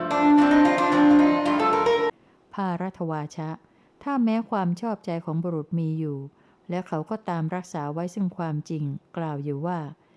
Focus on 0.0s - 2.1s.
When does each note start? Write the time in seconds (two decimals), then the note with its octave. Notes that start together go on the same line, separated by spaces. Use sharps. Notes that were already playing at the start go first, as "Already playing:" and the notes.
Already playing: G2 F3 A3
0.11 D4
0.38 G2 F3 C4 D4
0.51 D#4
0.65 F4
0.78 D4
0.91 G2 F3 C4 D4
1.11 F4
1.19 D#4
1.45 G2 F3 A3 F4
1.60 A4
1.73 A#4
1.86 A#4